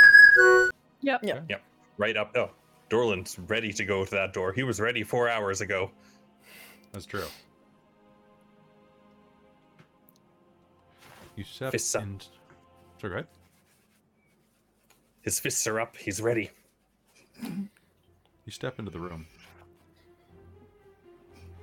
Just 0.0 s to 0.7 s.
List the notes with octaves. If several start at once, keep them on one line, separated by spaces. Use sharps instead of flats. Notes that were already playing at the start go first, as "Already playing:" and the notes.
Already playing: G#6
G#6
F#4 B4 F#6